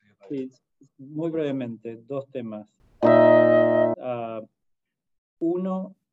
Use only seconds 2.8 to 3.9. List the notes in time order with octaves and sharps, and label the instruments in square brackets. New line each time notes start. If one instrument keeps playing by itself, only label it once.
[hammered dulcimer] A#2 D#4 E5 [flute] D#5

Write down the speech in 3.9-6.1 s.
Uh, uno,